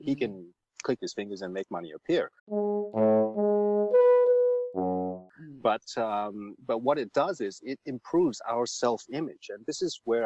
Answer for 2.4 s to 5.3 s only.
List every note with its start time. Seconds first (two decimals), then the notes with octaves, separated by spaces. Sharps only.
2.50 G#3
2.94 A2
3.36 G#3
3.92 B4
4.26 B4
4.75 F#2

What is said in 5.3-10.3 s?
Mm. But um, but what it does is it improves our self-image, and this is where